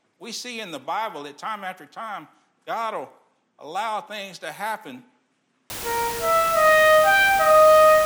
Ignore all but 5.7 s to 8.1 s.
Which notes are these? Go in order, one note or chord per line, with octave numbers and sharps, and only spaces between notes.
A#4
E5
D#5
G5
D#5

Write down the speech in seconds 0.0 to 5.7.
we see in the Bible that time after time, God will allow things to happen,